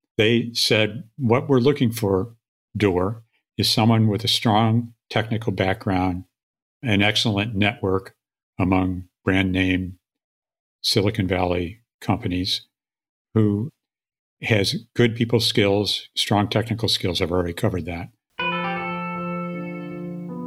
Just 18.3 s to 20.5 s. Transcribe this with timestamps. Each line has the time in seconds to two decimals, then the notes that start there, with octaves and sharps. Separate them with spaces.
18.39 F3 B4
18.52 A4
18.64 G4
18.76 F3 A4
19.15 F3
19.53 D3
19.91 F3
20.29 B3